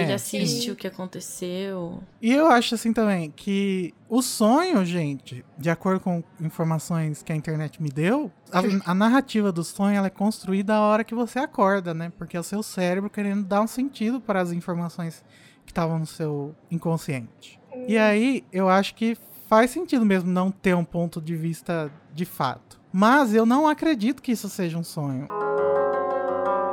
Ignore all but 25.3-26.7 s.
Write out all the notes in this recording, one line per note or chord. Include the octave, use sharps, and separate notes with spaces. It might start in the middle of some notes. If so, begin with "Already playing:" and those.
Already playing: E3 G#3
C#4
F#2
C4
C4
C4
F#2
G3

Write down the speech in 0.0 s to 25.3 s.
ele assiste o que aconteceu. E eu acho assim também que o sonho, gente, de acordo com informações que a internet me deu, a, a narrativa do sonho ela é construída a hora que você acorda, né? Porque é o seu cérebro querendo dar um sentido para as informações que estavam no seu inconsciente. E aí, eu acho que faz sentido mesmo não ter um ponto de vista de fato. Mas eu não acredito que isso seja um sonho.